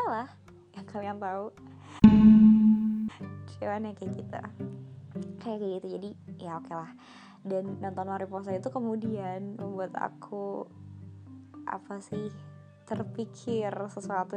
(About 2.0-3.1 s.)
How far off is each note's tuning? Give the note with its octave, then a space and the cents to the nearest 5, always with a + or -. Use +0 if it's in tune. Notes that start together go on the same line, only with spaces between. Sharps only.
A3 -30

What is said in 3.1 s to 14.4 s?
Cuman ya kayak gitu. Kayak gitu jadi ya oke okay lah. Dan nonton Mariposa itu kemudian membuat aku apa sih terpikir sesuatu